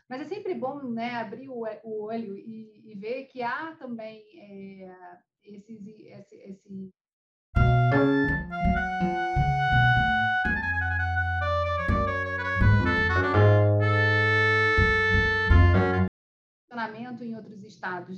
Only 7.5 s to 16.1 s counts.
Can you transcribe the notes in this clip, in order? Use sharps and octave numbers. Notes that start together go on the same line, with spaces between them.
B2 F5
C#3 A5
F3
F5
F#3
F#5
F3
C#3
B2
A2
F2 G#5
A5
G#5
G#5
F#5
G#5
F#5
F#5
D5
D5
C#5
F#2 D5
C#5
C#5
B4
C#5
G#2 B4
F2
A4
F2
F#4
F#2
D4
G#2 F4
A4
F#2
F#2
F2 F4
F#2 C#4
F4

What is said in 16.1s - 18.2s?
funcionamento em outros estados.